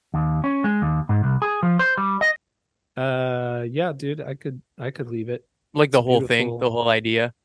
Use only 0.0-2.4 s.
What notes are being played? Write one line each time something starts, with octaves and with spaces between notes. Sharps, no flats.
D#2
C#4
G#3
D#2
G#2
C2
G#4
F3
C5
G3
D#5